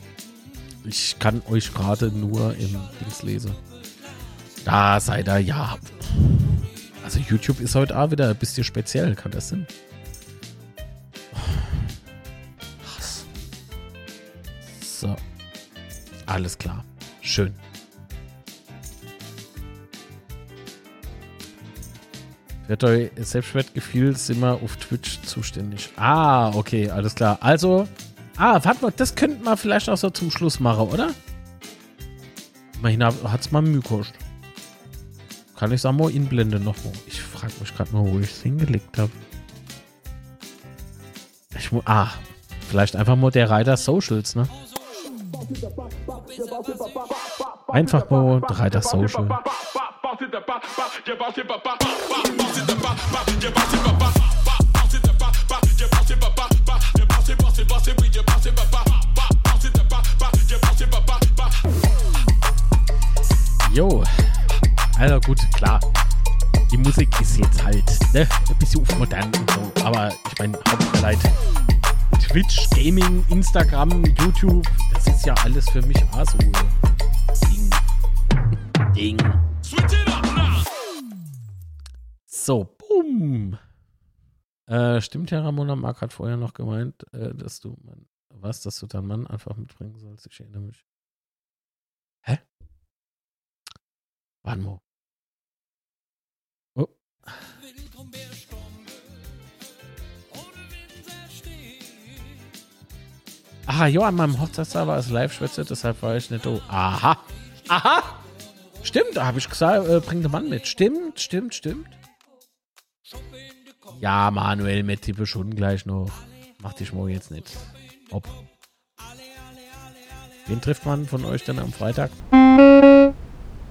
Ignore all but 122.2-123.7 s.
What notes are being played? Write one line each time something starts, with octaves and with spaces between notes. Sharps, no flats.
C4
C#4
C#4